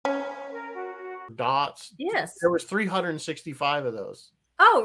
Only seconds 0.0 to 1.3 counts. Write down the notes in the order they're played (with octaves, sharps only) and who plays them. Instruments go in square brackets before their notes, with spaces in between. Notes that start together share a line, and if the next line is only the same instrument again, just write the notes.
[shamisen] C#4 [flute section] C#5
[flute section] A#4
F#4
F#4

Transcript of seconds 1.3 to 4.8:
dots. Yes. There was 365 of those, Oh,